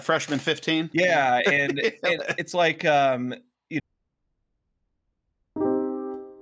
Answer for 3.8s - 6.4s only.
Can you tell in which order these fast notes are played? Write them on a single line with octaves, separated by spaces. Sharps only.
D#4 G4 C4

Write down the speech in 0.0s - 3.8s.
freshman fifteen, yeah, and, and it's like um, you